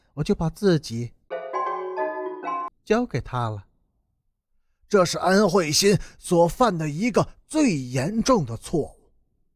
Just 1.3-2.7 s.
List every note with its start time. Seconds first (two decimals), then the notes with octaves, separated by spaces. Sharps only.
1.31 G#4 A4 C5 E5 F5
1.53 F#4 D5 G5 G#5 C6
1.66 F#4 G#4 C#5 G5 C#6
1.97 D#4 F#4 A4 D#5 A5
2.26 F4
2.43 C#4 A#4 F5 G#5 C6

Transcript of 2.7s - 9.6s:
交给他了。这是安慧心所犯的一个最严重的错误。